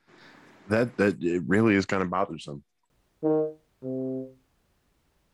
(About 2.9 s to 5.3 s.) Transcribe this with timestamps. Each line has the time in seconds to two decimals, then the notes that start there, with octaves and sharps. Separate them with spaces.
3.23 D#3
3.83 C3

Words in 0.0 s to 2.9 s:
That that it really is kind of bothersome.